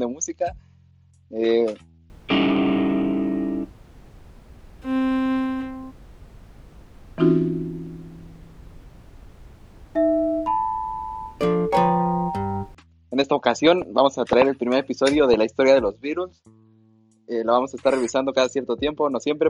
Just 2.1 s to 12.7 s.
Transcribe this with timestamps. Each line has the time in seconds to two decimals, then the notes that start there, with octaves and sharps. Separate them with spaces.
2.30 G3 C#4 D#4 E4 G4 A4
4.85 C4
7.18 E3 C4 C#4 D#4 F4 F#4
9.95 D#4 E5
10.46 A5 B5
11.41 F3 D4 A4 D5
11.72 F3 B4 C#5 G5 A#5
12.35 G2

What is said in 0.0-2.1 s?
de música. Eh,